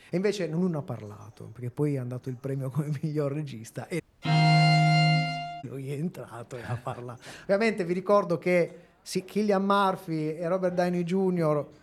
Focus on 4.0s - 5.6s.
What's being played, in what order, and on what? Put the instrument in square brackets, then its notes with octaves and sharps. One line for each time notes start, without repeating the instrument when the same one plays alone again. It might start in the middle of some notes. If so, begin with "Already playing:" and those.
[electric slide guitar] D#3 C4 [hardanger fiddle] F5